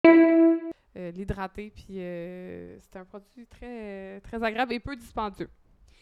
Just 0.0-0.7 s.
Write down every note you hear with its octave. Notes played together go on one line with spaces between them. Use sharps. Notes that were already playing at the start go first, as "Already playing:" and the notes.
E4